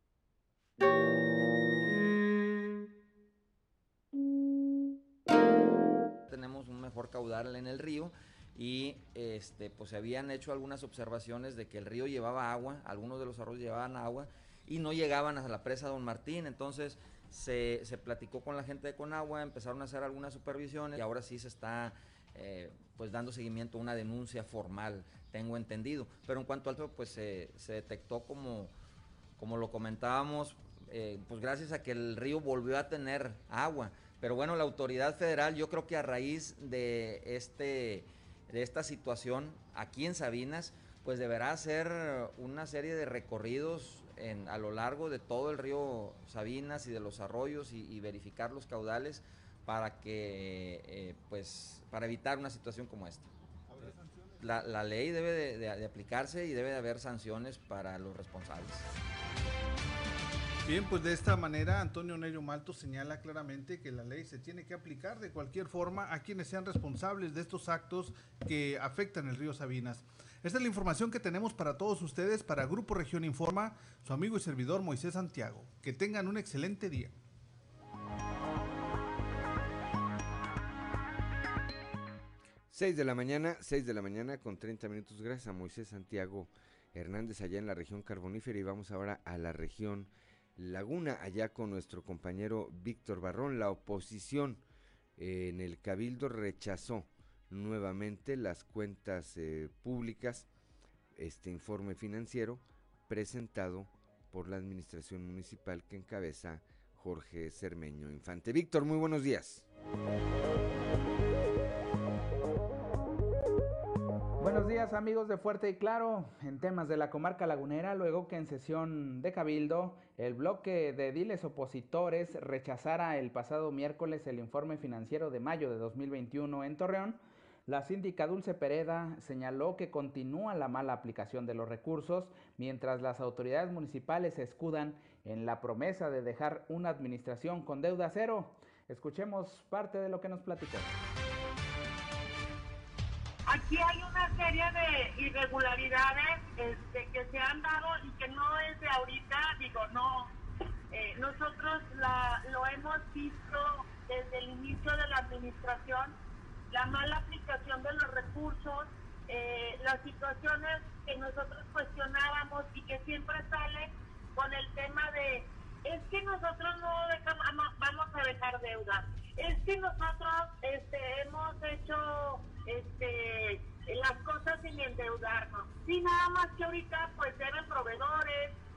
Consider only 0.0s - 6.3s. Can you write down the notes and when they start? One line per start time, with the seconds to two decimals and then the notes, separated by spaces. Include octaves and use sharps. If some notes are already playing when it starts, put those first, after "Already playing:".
0.81 A#2 E3 G4 C#5 A#6
1.86 G#3
4.14 C#4
5.28 F1 A#3 D#4 F4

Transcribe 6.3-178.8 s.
tenemos un mejor caudal en el río y este, pues se habían hecho algunas observaciones de que el río llevaba agua, algunos de los arroyos llevaban agua y no llegaban a la presa Don Martín, entonces se, se platicó con la gente de Conagua, empezaron a hacer algunas supervisiones y ahora sí se está eh, pues dando seguimiento a una denuncia formal, tengo entendido, pero en cuanto al pues se, se detectó como, como lo comentábamos, eh, pues gracias a que el río volvió a tener agua, pero bueno, la autoridad federal yo creo que a raíz de este de esta situación aquí en Sabinas, pues deberá hacer una serie de recorridos en, a lo largo de todo el río Sabinas y de los arroyos y, verificar los caudales para que, eh, pues, para evitar una situación como esta. La, la ley debe de aplicarse y debe de haber sanciones para los responsables. Bien, pues de esta manera Antonio Nerio Malto señala claramente que la ley se tiene que aplicar de cualquier forma a quienes sean responsables de estos actos que afectan el río Sabinas. Esta es la información que tenemos para todos ustedes para Grupo Región Informa, su amigo y servidor Moisés Santiago. Que tengan un excelente día. Seis de la mañana, seis de la mañana con 30 minutos. Gracias a Moisés Santiago Hernández allá en la región carbonífera y vamos ahora a la región Laguna, allá con nuestro compañero Víctor Barrón. La oposición en el Cabildo rechazó nuevamente las cuentas eh, públicas, este informe financiero presentado por la administración municipal que encabeza Jorge Cermeño Infante. Víctor, muy buenos días. Buenos días amigos de Fuerte y Claro, en temas de la comarca lagunera, luego que en sesión de Cabildo el bloque de diles opositores rechazara el pasado miércoles el informe financiero de mayo de 2021 en Torreón, la síndica Dulce Pereda señaló que continúa la mala aplicación de los recursos mientras las autoridades municipales se escudan en la promesa de dejar una administración con deuda cero. Escuchemos parte de lo que nos platicó. Aquí hay una serie de irregularidades este, que se han dado y que no es de ahorita, digo, no. Eh, nosotros la, lo hemos visto desde el inicio de la administración, la mala aplicación de los recursos, eh, las situaciones que nosotros cuestionábamos y que siempre salen con el tema de es que nosotros no dejamos, vamos a dejar deuda, es que nosotros este, hemos hecho este, las cosas sin endeudarnos. Sí, nada más que ahorita pues deben proveedores,